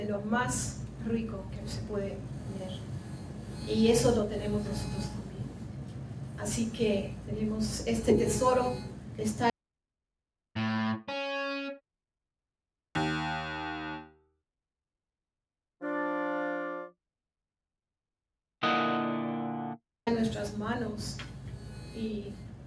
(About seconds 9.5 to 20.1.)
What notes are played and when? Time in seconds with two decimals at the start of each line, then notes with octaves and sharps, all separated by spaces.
10.56 A2
11.08 C#4
12.95 D#2
15.82 F3 D4 F4 D5
18.63 A#2 D3 A#3 E4 D#5 F#5